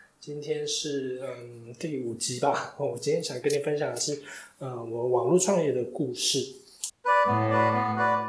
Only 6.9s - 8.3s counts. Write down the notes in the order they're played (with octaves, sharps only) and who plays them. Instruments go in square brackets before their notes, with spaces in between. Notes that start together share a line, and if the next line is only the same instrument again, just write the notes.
[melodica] B4 D5
[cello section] A2 [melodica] B3
[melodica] F#4 B4 D5
B3
F#4 B4 D5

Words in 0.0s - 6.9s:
今天是嗯第五集吧。我今天想跟你分享的是，呃，我网络创业的故事。